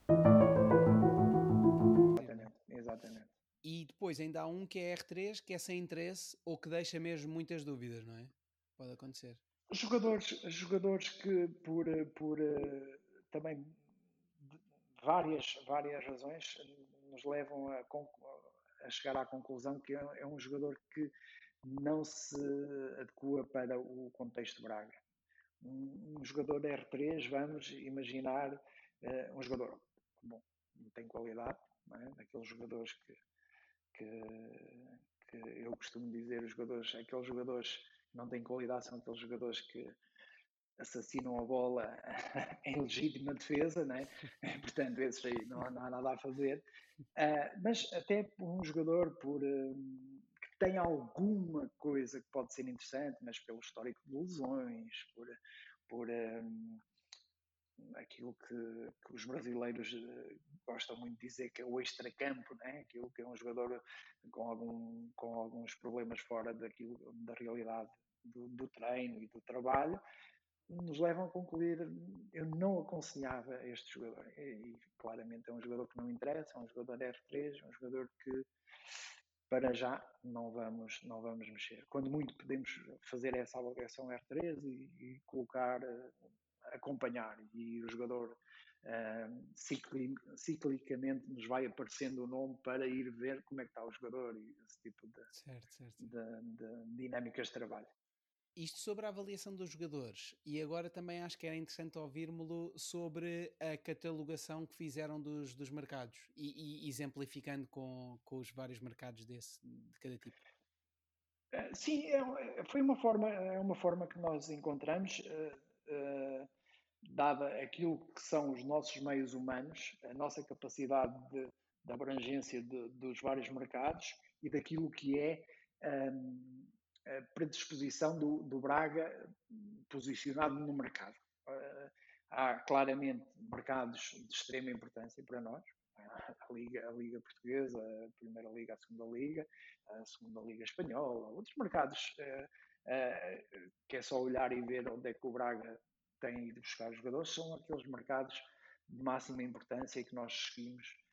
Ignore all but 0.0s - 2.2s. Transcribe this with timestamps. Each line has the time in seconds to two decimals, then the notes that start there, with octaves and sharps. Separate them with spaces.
0.09 E3 D#5
0.25 A2 D5
0.40 E3 C#5
0.56 A2 C5
0.71 E3 B4
0.86 A2
1.02 E3 F#4
1.17 A2 F#4
1.33 E3 F#4
1.49 A2
1.64 E3 E4
1.79 A2 F4
1.95 E3 F4